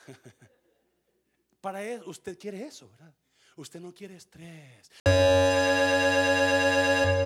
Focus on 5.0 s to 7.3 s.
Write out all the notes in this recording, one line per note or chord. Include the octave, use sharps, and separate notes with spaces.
F#2 C#5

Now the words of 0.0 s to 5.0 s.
Para él, usted quiere eso, ¿verdad? Usted no quiere estrés.